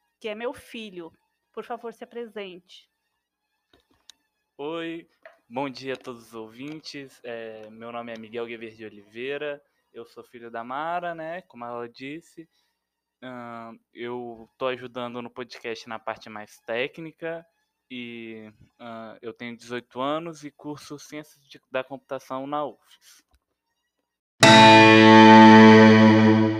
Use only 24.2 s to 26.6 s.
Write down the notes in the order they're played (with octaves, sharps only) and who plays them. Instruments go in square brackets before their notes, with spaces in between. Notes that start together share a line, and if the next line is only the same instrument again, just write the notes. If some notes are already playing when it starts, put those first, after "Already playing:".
[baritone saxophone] A2 [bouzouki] A3